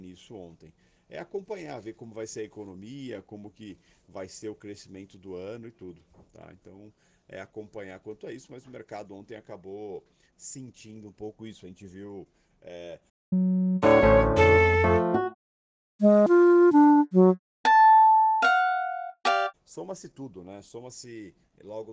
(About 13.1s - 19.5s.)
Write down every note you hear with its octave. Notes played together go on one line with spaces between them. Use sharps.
F#3
D2 A2 D3 C#5
A1 D2 A2 A3 C#4 C5
F2 A4
F3 A3
F#4
G#3
F4
D4
F#3
A5
F5 F#5
G4 D5 F5